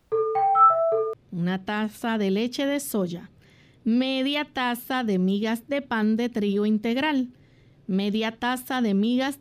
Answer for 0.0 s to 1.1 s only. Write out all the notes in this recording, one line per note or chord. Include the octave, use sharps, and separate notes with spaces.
A4
G5
E6
E5
A4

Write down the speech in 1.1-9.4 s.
una taza de leche de soya, media taza de migas de pan de trigo integral, media taza de migas